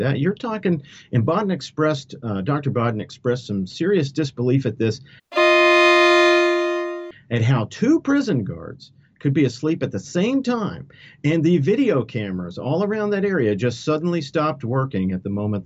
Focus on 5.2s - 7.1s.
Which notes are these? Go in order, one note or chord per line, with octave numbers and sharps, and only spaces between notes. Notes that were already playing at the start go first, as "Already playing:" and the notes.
F4 D#5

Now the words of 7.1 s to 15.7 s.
at how two prison guards could be asleep at the same time. And the video cameras all around that area just suddenly stopped working at the moment